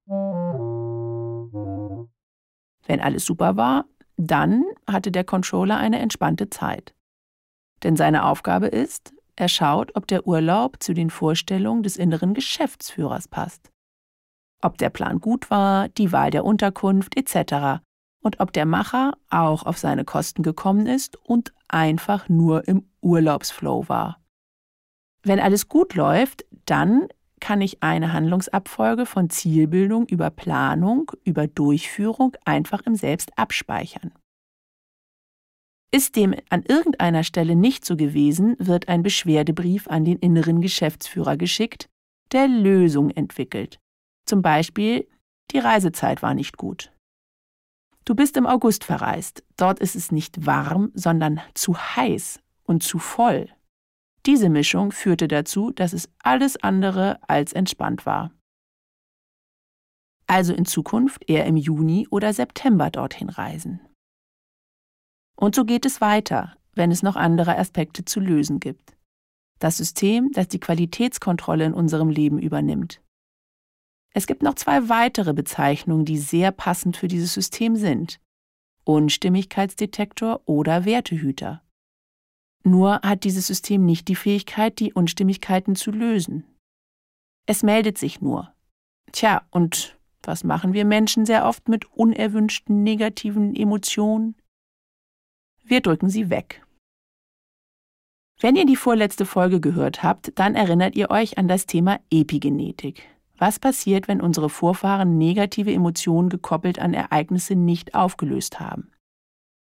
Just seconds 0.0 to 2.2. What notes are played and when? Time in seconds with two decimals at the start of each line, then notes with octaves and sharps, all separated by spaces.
0.09 G3
0.32 F3
0.52 C3
0.57 A#2
1.53 G#2
1.65 G2
1.77 G#2
1.88 G2
1.96 A#2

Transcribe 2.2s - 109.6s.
Wenn alles super war, dann hatte der Controller eine entspannte Zeit. Denn seine Aufgabe ist, er schaut, ob der Urlaub zu den Vorstellungen des inneren Geschäftsführers passt. Ob der Plan gut war, die Wahl der Unterkunft etc. und ob der Macher auch auf seine Kosten gekommen ist und einfach nur im Urlaubsflow war. Wenn alles gut läuft, dann kann ich eine Handlungsabfolge von Zielbildung über Planung, über Durchführung einfach im Selbst abspeichern. Ist dem an irgendeiner Stelle nicht so gewesen, wird ein Beschwerdebrief an den inneren Geschäftsführer geschickt, der Lösung entwickelt. Zum Beispiel, die Reisezeit war nicht gut. Du bist im August verreist. Dort ist es nicht warm, sondern zu heiß und zu voll. Diese Mischung führte dazu, dass es alles andere als entspannt war. Also in Zukunft eher im Juni oder September dorthin reisen. Und so geht es weiter, wenn es noch andere Aspekte zu lösen gibt. Das System, das die Qualitätskontrolle in unserem Leben übernimmt. Es gibt noch zwei weitere Bezeichnungen, die sehr passend für dieses System sind. Unstimmigkeitsdetektor oder Wertehüter. Nur hat dieses System nicht die Fähigkeit, die Unstimmigkeiten zu lösen. Es meldet sich nur. Tja, und was machen wir Menschen sehr oft mit unerwünschten negativen Emotionen? Wir drücken sie weg. Wenn ihr die vorletzte Folge gehört habt, dann erinnert ihr euch an das Thema Epigenetik. Was passiert, wenn unsere Vorfahren negative Emotionen gekoppelt an Ereignisse nicht aufgelöst haben?